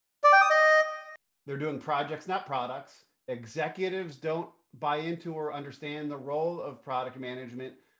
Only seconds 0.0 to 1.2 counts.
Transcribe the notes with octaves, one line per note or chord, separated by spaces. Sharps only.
D5
G5
D#6
D#5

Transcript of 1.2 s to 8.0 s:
they're doing projects not products. Executives don't buy into or understand the role of product management.